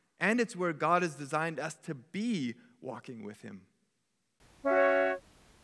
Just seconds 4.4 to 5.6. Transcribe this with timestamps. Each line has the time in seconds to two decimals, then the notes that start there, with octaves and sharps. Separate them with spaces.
4.62 C#4
4.67 E5
4.71 F#4
4.76 C#5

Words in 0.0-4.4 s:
and it's where God has designed us to be walking with Him.